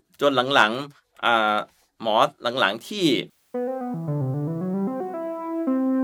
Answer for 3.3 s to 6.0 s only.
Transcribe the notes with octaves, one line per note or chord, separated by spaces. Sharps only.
B3
C4
B3
E3
D3
C3
D3
E3
F#3
G3
C4
F#4
E4
C4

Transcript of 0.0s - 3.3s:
จนหลังๆอ่าหมอหลังๆที่